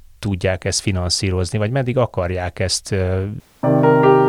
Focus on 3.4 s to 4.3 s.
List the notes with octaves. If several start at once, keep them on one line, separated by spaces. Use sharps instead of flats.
C3 D#3 D5
A#4
G4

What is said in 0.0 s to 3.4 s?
tudják ezt finanszírozni, vagy meddig akarják ezt uh,